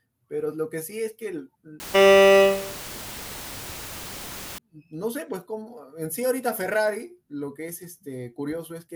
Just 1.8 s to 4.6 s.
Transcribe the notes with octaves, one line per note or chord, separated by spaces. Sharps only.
G3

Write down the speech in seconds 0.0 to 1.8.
pero lo que sí es que,